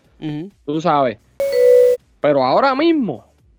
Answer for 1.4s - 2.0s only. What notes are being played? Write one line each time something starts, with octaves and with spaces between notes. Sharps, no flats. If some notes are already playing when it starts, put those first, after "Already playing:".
Already playing: C#5
B4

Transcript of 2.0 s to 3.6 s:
Pero ahora mismo,